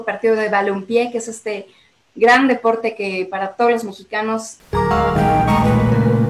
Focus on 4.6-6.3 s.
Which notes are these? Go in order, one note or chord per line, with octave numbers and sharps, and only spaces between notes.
D1 D#2 F#3 G#4 A#4 A#5 D6
G#3 F5 F#5 C#6 E6
D#1 B1 D#3 G#3 G5
D#3 G#3 A3 D#5 A#5 C#6
A#2 B4
C#3 A3 A#4